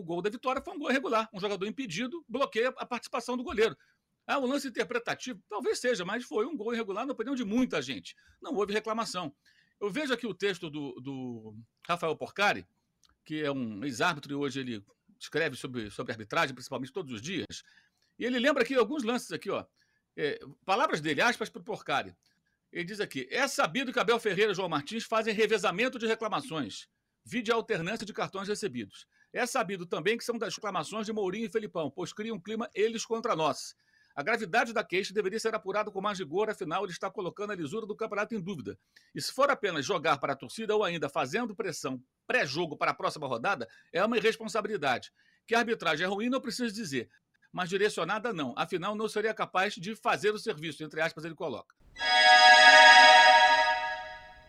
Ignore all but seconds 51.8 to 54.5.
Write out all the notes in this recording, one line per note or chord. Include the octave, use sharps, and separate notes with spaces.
D#5 F#5 A#5 E6 G#6 B6